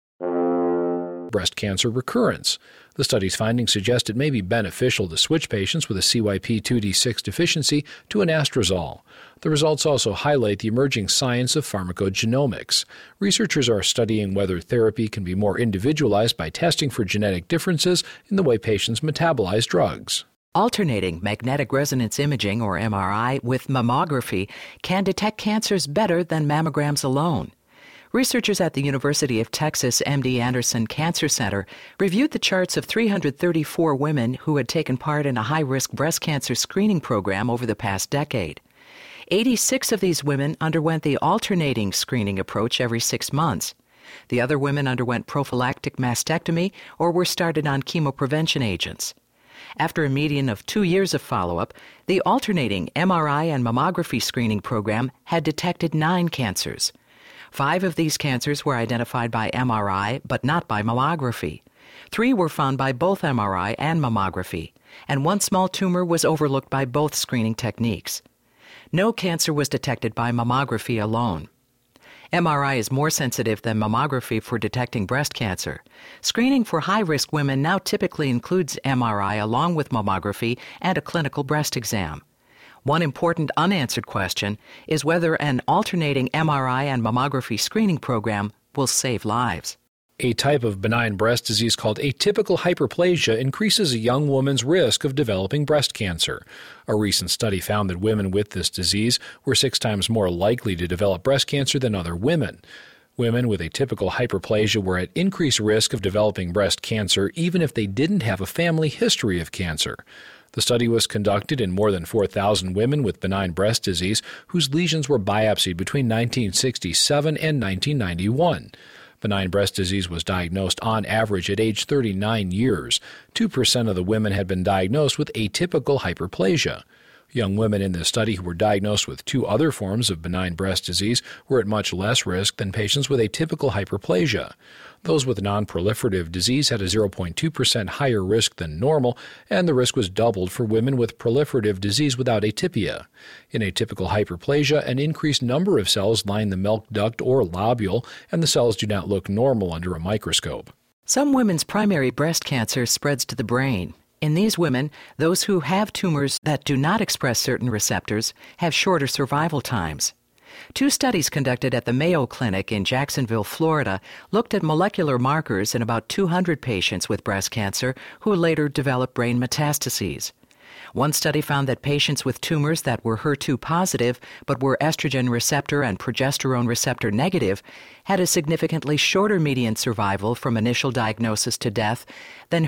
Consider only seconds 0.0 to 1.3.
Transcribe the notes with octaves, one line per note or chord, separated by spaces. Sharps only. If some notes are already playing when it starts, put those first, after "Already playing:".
F2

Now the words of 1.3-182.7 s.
breast cancer recurrence. The study's findings suggest it may be beneficial to switch patients with a CYP2D6 deficiency to anastrozole. The results also highlight the emerging science of pharmacogenomics. Researchers are studying whether therapy can be more individualized by testing for genetic differences in the way patients metabolize drugs. Alternating magnetic resonance imaging, or MRI, with mammography can detect cancers better than mammograms alone. Researchers at the University of Texas MD Anderson Cancer Center reviewed the charts of 334 women who had taken part in a high risk breast cancer screening program over the past decade. 86 of these women underwent the alternating screening approach every six months. The other women underwent prophylactic mastectomy or were started on chemoprevention agents. After a median of two years of follow up, the alternating MRI and mammography screening program had detected nine cancers. Five of these cancers were identified by MRI, but not by mammography. Three were found by both MRI and mammography, and one small tumor was overlooked by both screening techniques. No cancer was detected by mammography alone. MRI is more sensitive than mammography for detecting breast cancer. Screening for high risk women now typically includes MRI along with mammography and a clinical breast exam. One important unanswered question is whether an alternating MRI and mammography screening program will save lives. A type of benign breast disease called atypical hyperplasia increases a young woman's risk of developing breast cancer. A recent study found that women with this disease were six times more likely to develop breast cancer than other women. Women with atypical hyperplasia were at increased risk of developing breast cancer even if they didn't have a family history of cancer. The study was conducted in more than 4,000 women with benign breast disease whose lesions were biopsied between 1967 and 1991. Benign breast disease was diagnosed on average at age 39 years. 2% of the women had been diagnosed with atypical hyperplasia. Young women in this study who were diagnosed with two other forms of benign breast disease were at much less risk than patients with atypical hyperplasia. Those with non-proliferative disease had a 0.2% higher risk than normal, and the risk was doubled for women with proliferative disease without atypia. In atypical hyperplasia, an increased number of cells line the milk duct or lobule, and the cells do not look normal under a microscope. Some women's primary breast cancer spreads to the brain. In these women, those who have tumors that do not express certain receptors have shorter survival times. Two studies conducted at the Mayo Clinic in Jacksonville, Florida, looked at molecular markers in about 200 patients with breast cancer who later developed brain metastases. One study found that patients with tumors that were HER2 positive but were estrogen receptor and progesterone receptor negative had a significantly shorter median survival from initial diagnosis to death than